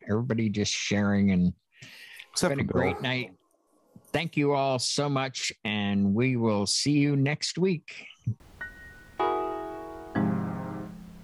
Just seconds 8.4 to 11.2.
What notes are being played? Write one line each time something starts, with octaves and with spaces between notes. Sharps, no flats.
F#6 A#6
E4 F#4 G#4 A#4 B5
G#1 G#2 C3 F3 G#3